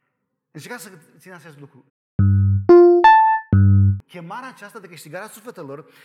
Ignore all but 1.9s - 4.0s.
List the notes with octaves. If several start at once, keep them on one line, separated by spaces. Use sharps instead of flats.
G2
F4
A5
G2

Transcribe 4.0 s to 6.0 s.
Chemarea aceasta de câștigarea sufletelor